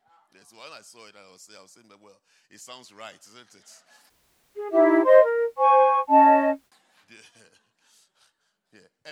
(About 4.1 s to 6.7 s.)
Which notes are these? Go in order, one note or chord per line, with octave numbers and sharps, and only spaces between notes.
G#4
D#4 E4 G4 E5
C5 D#5 C6
A#4
C5 G#5 C#6
C#4 D#5 A5